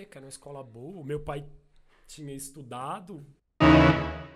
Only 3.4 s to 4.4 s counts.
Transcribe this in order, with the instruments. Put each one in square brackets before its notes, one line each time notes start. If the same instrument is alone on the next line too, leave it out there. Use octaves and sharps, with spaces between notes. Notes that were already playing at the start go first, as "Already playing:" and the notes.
[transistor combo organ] D#2 C#3 E3 D#4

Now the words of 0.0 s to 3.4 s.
Que era uma escola boa. O meu pai tinha estudado